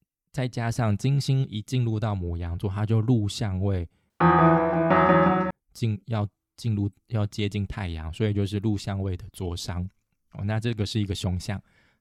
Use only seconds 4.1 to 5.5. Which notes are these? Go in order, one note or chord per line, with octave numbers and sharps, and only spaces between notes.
E2 F3
E3
E3
E3
E2 F#3
E2 F#3
F#3